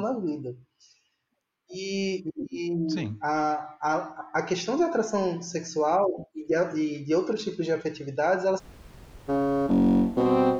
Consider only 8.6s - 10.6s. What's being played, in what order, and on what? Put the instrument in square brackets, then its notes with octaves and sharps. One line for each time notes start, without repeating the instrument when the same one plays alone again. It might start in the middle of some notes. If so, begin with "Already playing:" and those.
[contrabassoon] C#3
F#1
[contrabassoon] B2 [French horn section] G3 C4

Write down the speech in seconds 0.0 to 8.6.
na vida. E, e a, a, a questão de atração sexual e de, de outros tipos de afetividades, elas